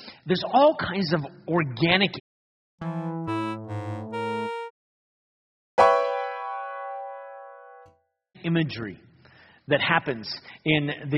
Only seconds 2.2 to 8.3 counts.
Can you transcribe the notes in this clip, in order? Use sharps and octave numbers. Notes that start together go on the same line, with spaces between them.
E3 F3
A2 E4
G#2
A#4
B4 C#5 E5 G5 B5 C#6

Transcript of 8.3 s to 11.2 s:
imagery that happens in the